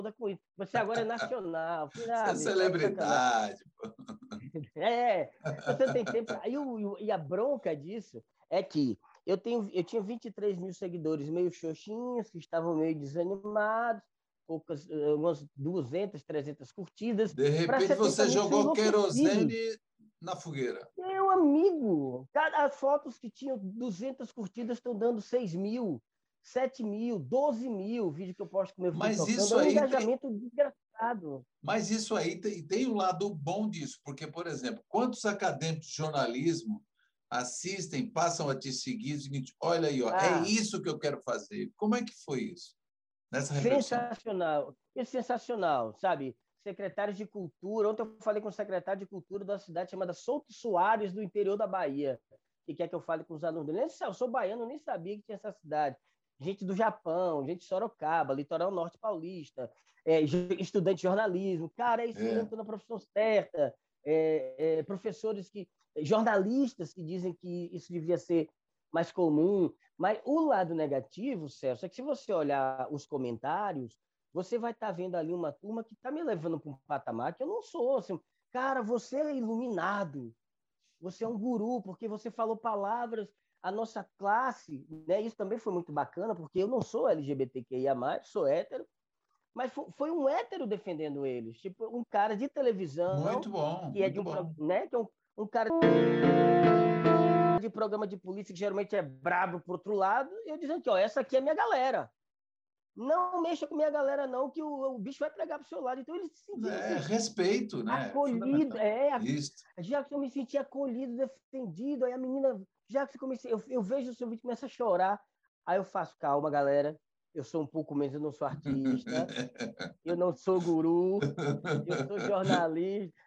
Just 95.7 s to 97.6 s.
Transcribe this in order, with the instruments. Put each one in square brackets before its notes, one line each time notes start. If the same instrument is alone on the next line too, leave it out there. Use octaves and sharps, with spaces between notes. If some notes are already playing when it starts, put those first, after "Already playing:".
Already playing: [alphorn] E4
[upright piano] D3 F3 A#3
[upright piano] D3 F3 A#3 [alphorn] F4
[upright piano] E3 A3 E4
[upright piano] E3 A3 E4 [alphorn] F4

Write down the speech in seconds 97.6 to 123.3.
de programa de polícia que geralmente é brabo pro outro lado, e eu dizendo que, ó, essa aqui é minha galera não mexa com minha galera, não, que o, o bicho vai pregar para o seu lado. Então ele se sentia. É, assim, respeito, né? Acolhido, é. Já que eu me senti acolhido, defendido, aí a menina, já que comecei, eu, eu vejo o seu vídeo começa a chorar. Aí eu faço, calma, galera. Eu sou um pouco menos, eu não sou artista, eu não sou guru, eu sou jornalista.